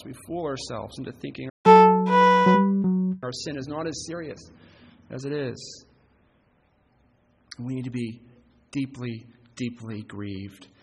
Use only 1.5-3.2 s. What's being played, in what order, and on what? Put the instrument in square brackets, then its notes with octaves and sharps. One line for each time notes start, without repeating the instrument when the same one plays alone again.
[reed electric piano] F#3 [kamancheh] A4
[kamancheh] B4
[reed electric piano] F#3
G3
F#3